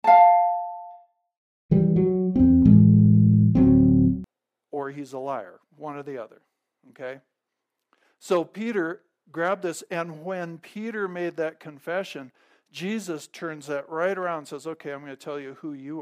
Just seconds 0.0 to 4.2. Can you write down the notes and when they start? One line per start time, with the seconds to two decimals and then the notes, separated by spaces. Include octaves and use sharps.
0.04 F5 A5
1.71 E3 G3
1.96 F#3
2.36 E2 C4
2.65 A2 E3 G#3
3.55 D1 F#3 C4